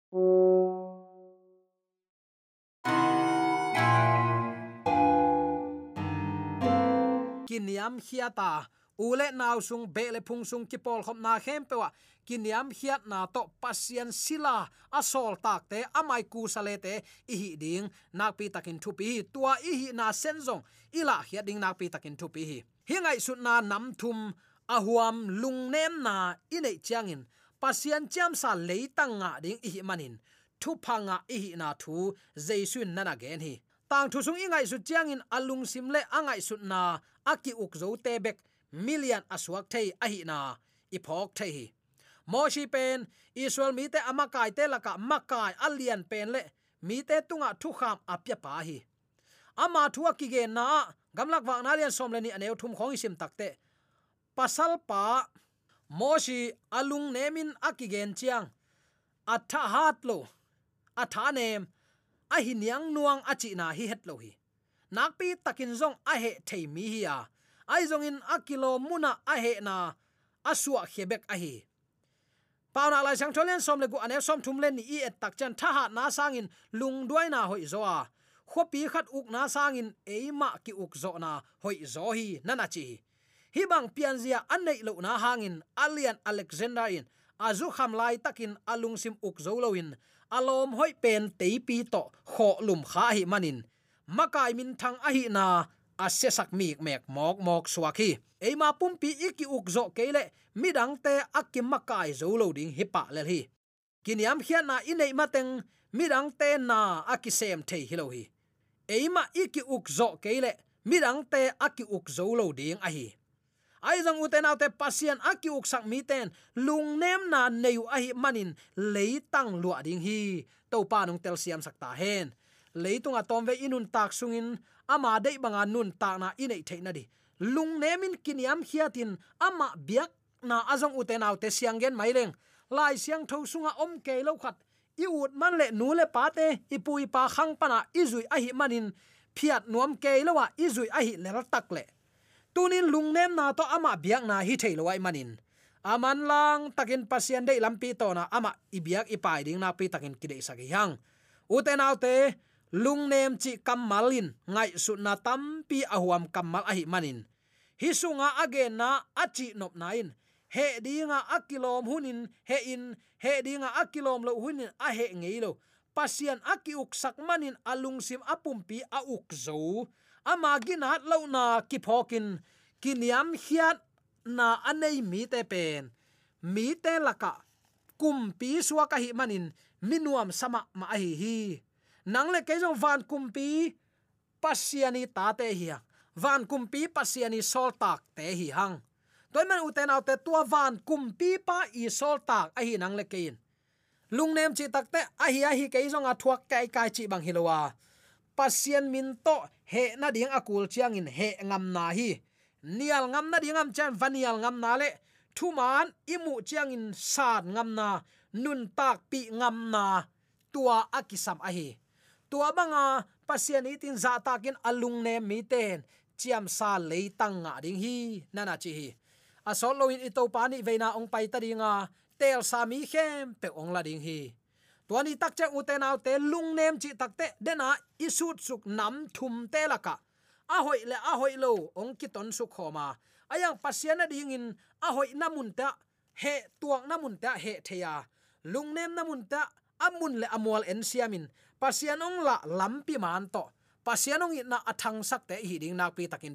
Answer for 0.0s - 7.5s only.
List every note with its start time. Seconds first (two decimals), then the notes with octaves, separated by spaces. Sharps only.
0.14 F#3
2.85 C3 D#3 E4 F#5
3.75 A#2 F3 E4 E5 G5 G#5
4.86 D#2 D4 F4 B4 G5 G#5
5.96 G2 D3 D#3
6.61 A#3 C4 E4 F#4 A4 B4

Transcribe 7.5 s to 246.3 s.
Kiniam hiata ule naw sung bele phung sung, ki pol khom na khem pewa kiniam hiat na to pasien sila asol tak te amai ku sale te, i hi ding, nak pi takin thu pi tua i hi na senzong ila hiat ding nak pi takin thu pi hi. Ngai sut na nam thum ahuam lung nem na inei changin pasien cham sa leitang nga ding i manin thu phanga i hi na thu jaisun nana gen hi. Tang thu sung ingai su changin alung simle angai sut na aki uk zo te bek million aswak thei ahi na iphok thei. Hi moshi pen, israel mi te amakai te laka makai alian pen le, mi te tunga thu kham apya pa hi. Ama thuwa ki ge na, gamlak wa na lian som le ni aneu thum khong sim takte pasal pa moshi alung nemin akigen chiang, atha hat lo, atha nem a hi niang nuang achi na hi het lo hi. Nakpi takin zong a he thei mi hi ya aizong in akilo muna a he na asua khebek a hi pauna lai sang tholen som le gu ane som thum len ni i et tak chan tha ha na sangin lung duai na hoi zo a. Khopi khat uk na sangin eima ki uk zo na hoi zo hi, nana chi. Hi bang pianzia anei lo na hangin alian alexander azu kham lai takin alung sim uk zo loin alom hoi pen teipi to kho lum kha hi manin. Makai min thang a hi na ase sak mi mek mok mok swaki eima pumpi iki ukzo kele midang te akim makai zo lo ding hipa le hi. Kiniam khian na inei mateng, midang te na akisem thei hilo hi. Eima iki ukzo kele midang te aki ukzo lo ding a hi. Ai jong uten autte pasien aki uk sak mi ten, lung nem na neu a hi manin leitang lua ding hi. To pa nong tel siam sakta hen leitunga tomve inun tak sungin, ama dei banga nun tak na inei theina di. Lung nemin kiniam hiatin, ama biak na azong uten autte siangen maileng lai siang tho sunga om ke lo khat. I ut man le nu le pa te, i pui pa khang pana i zui a hi manin. Phiat nuam ke lo wa i zui a hi le tak le. Tunin lungnem na to ama biak na hi thailo ai manin. Aman lang takin pasian dei lampi to na ama ibiak ipai ding na pi takin kide sagi hang uten autte lungnem chi kamalin ngai su na tampi ahuam kamal ahi manin. Hi sunga again na achi nop nain he dinga akilom hunin, he in, he dinga akilom lo hunin a he ngeilo pasian aki uk sak manin alung sim apumpi a uk zo. Ama ginat lo na ki phokin kiniam hiat na anei mi te pen. Mi te laka. Kumpi suwa hi manin. Minuam sama ma hi hi nang le ke jong van kumpi pasiani ta te hi van kumpi pasiani sol tak te hi hang toy man uten autte tua van kumpi pa i sol tak, a hi nang le kein. Lungnem chi takte a hi a hi ke jong a thuak kai kai chi bang hilowa pasien min to, he na ding akul chiang in he ngam na hi. Nial ngam na ding am chan, vanial ngam na le. Thuman imu chiang in san ngam na. Nun tak pi ngam na. Tua akisam a hi tua banga pasien itin za takin alung ne mi ten. Chiam sa leitang nga ding hi, nana chi hi. A sol lo in ito pani veina ong pai ta ringa tel sa mi khem pe ong la ding hi. Tuani tak che te au te lung nem chi tak te dena isut suk nam thum te laka a hoi le, a hoi lo, ong ki ton su khoma ayang pasiana ding in, a hoi namun ta, he tuang namun ta he theya. Lung nem namun ta amun le amwal en siamin. Pasianong la lampi man to. Pasianong na athang sak te hi ding nak pi takin